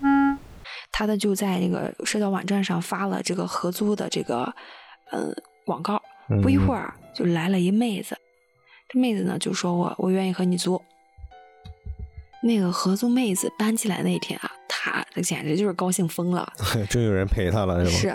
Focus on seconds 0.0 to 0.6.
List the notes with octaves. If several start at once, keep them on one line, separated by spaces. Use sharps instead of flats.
C#4